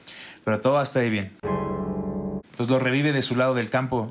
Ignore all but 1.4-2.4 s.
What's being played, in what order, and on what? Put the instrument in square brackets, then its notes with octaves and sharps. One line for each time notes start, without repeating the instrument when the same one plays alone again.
[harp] F#1 D2 G3 E4 G#5 C6